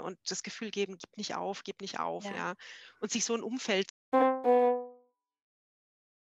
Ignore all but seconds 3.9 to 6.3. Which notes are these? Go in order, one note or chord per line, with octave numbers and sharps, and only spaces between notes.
C4
B3